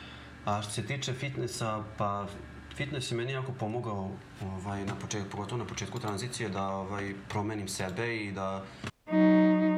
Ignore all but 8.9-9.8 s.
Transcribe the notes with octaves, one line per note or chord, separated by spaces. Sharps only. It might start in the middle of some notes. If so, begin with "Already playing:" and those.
F#3 D#4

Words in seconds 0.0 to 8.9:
A što se tiče fitnessa, pa fitness je meni jako pomogao ovaj, na početku, pogotovo na početku tranzicije da ovaj, promenim sebe i da